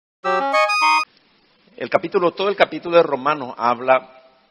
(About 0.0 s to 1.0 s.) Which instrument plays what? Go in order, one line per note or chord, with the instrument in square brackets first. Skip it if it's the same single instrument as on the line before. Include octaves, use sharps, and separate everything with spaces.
[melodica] F#3 G4 E6
C#4
[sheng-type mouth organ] D#5 C#6 [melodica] G#5
[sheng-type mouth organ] D#6
[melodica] D#4 C6 C#6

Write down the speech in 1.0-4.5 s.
El capítulo, todo el capítulo de Romanos habla